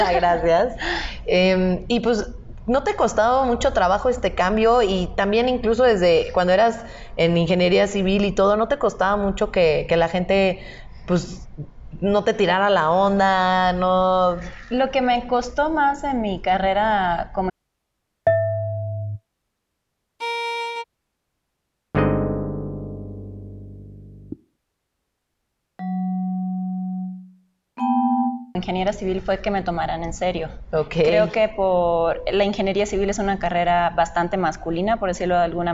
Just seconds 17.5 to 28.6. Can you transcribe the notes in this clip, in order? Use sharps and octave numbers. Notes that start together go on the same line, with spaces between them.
G#2 E5
A#4
G1 D3 G#3 C4 D#4 D#5
F#3
A#3 B3 G5 A5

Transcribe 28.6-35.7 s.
ingeniera civil fue que me tomaran en serio. Okay. Creo que por la ingeniería civil es una carrera bastante masculina, por decirlo de alguna